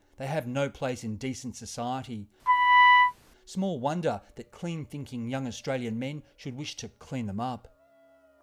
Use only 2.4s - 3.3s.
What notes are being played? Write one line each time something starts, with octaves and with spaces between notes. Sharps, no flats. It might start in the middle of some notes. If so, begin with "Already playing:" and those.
B5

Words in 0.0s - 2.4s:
They have no place in decent society.